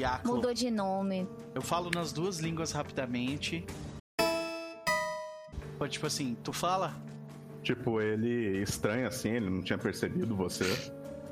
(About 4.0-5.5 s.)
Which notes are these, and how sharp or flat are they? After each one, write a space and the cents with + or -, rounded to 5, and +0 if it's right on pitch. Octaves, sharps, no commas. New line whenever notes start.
E4 +0 A4 -15
D#5 +0 B5 +0